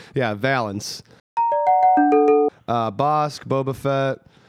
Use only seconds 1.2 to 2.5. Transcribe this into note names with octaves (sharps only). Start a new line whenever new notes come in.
A#5
D5
F#5
F#5
D4
A4
A4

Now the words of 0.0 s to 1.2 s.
yeah, Valance,